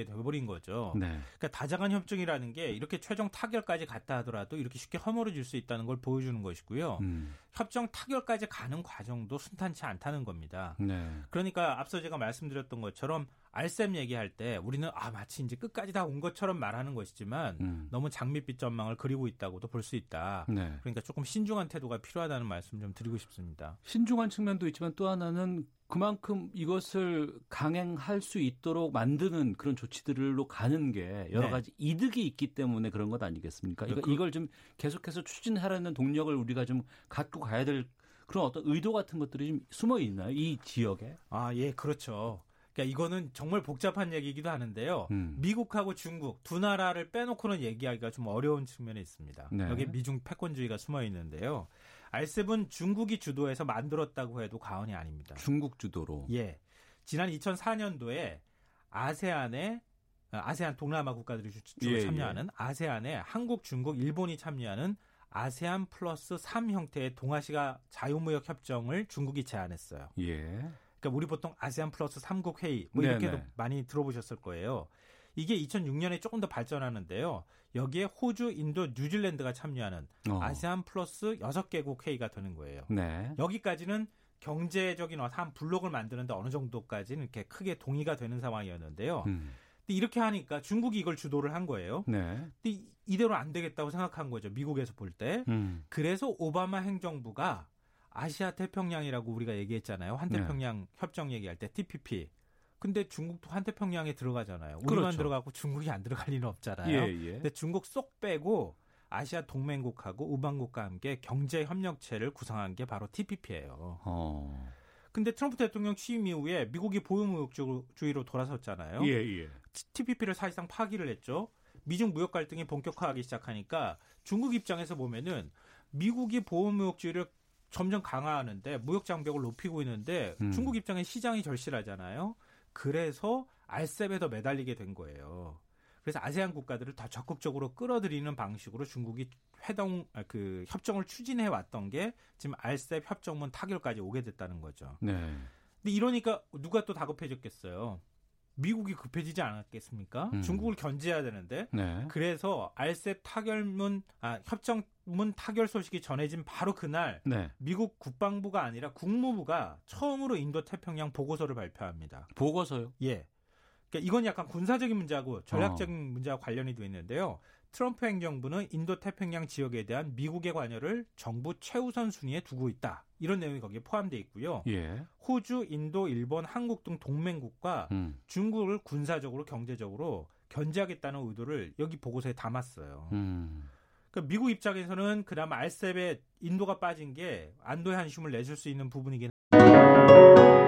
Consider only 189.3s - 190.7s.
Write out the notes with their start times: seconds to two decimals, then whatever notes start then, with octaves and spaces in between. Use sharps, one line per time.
189.52 B3 D#4
189.60 F#4
189.67 D#4
189.74 C#3
189.95 C#3
190.08 C#5
190.15 F#3
190.36 B3 G#4